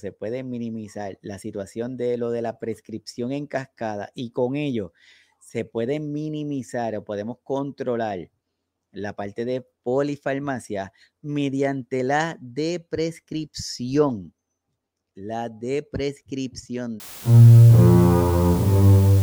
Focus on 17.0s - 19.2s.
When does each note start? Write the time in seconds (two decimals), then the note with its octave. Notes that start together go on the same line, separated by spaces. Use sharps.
17.24 A#2
17.71 F2
18.57 G2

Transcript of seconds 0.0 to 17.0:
se puede minimizar la situación de lo de la prescripción en cascada y con ello se puede minimizar o podemos controlar la parte de polifarmacia mediante la de prescripción. La de prescripción.